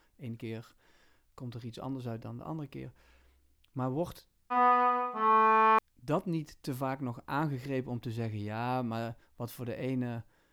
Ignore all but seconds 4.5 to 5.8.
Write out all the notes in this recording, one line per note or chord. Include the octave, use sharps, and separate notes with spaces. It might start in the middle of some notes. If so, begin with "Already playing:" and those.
Already playing: B3
A3